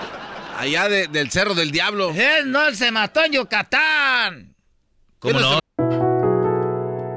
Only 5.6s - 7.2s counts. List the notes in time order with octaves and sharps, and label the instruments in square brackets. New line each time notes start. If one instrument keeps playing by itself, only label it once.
[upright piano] B2 E4
F#4
F#3 G#4
A4